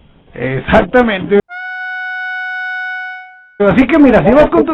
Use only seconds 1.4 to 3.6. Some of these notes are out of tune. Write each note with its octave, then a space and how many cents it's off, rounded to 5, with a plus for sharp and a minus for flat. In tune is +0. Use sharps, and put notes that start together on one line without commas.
F#5 +0